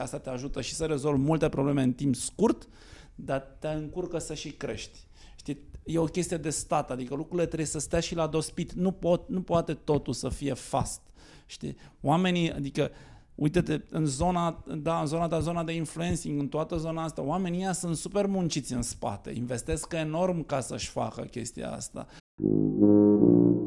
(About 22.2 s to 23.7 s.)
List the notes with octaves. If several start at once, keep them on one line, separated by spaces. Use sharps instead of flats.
G#1
G#2
A#1